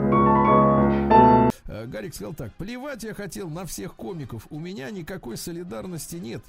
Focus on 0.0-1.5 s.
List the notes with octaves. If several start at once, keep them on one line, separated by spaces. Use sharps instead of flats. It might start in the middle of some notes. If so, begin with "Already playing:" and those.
Already playing: C#2 C#3 G#3 B3
C#2 C#6
A5
B5
C#3 G#3 B3 C#6
C#2
B2 A3 A5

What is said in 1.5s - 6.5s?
Гарик сказал так, плевать я хотел на всех комиков, у меня никакой солидарности нет.